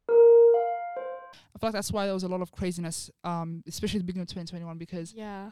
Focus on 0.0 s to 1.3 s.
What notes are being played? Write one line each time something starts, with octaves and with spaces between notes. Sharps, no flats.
A#4
F5
C5